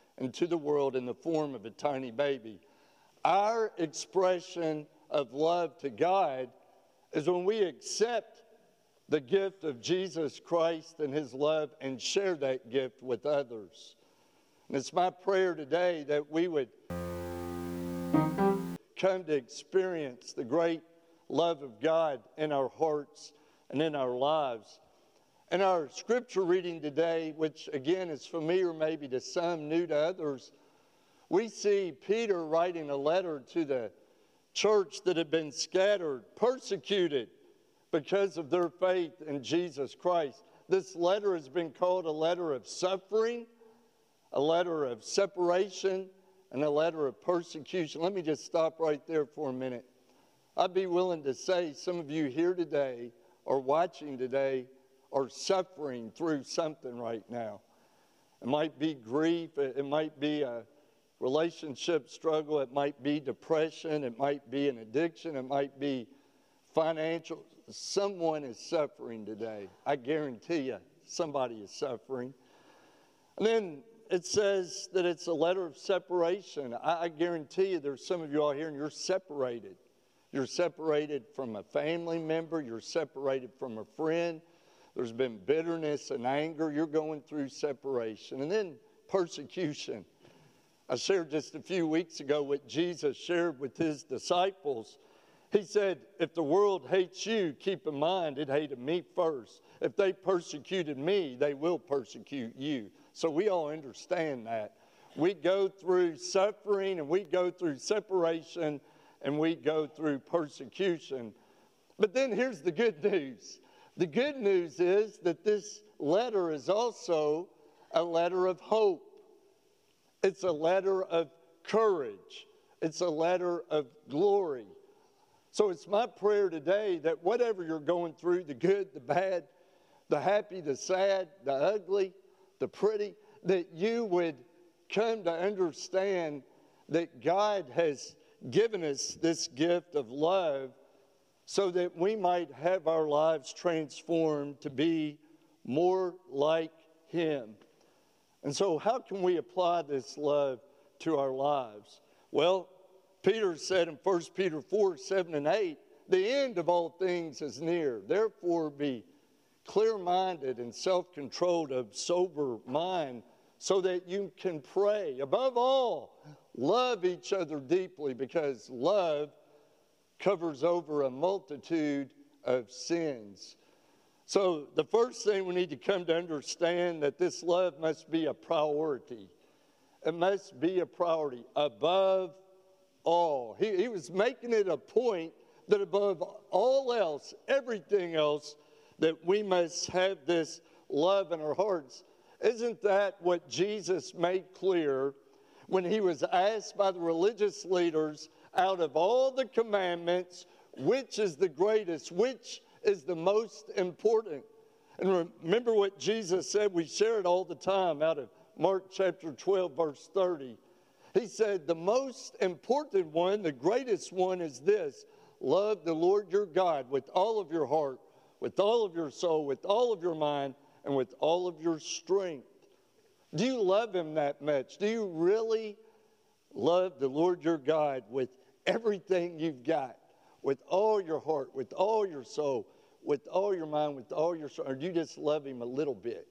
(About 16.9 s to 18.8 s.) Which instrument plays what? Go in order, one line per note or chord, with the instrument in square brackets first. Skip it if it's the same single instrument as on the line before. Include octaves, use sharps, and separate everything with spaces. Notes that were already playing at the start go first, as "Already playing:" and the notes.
Already playing: [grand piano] F2
D#3 D#4
G3 G4